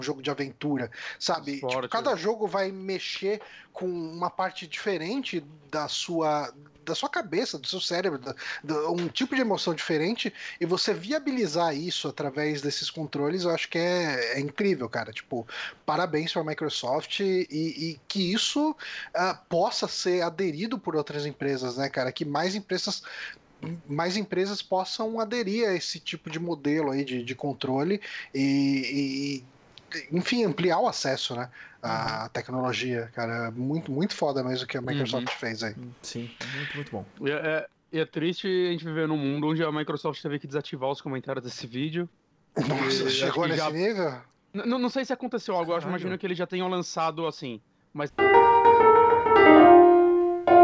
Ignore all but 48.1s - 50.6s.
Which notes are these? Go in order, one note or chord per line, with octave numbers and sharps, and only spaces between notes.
G4
A#4
A#4
A4
A#4
A#4
A4
G4
D#4
F4
F4